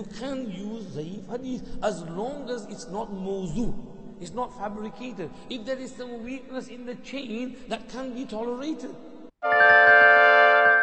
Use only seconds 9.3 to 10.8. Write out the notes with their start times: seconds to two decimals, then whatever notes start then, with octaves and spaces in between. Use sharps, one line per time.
9.44 C4 A4 D5 F5
9.52 A6
9.60 G6
9.69 A6
9.87 G6
10.01 G6
10.16 G6
10.65 G6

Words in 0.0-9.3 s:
can use zaif hadith as long as it's not mawzu. It's not fabricated. If there is some weakness in the chain, that can be tolerated.